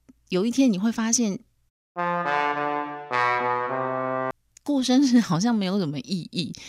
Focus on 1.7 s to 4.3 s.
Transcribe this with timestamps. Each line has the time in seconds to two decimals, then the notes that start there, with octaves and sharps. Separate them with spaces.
1.97 F3
2.25 D3
2.54 D3
3.11 B2
3.41 B2
3.69 C3